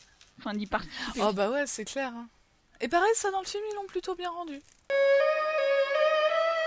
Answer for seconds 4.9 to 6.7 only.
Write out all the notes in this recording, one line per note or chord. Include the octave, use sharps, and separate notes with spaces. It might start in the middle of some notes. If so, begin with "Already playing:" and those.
Already playing: C#5
D#5
C#5
D#5
E5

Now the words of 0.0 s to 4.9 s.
enfin d'y participer. Oh bah ouais, c'est clair. hein. Et pareil, ça dans le film, ils l'ont plutôt bien rendu.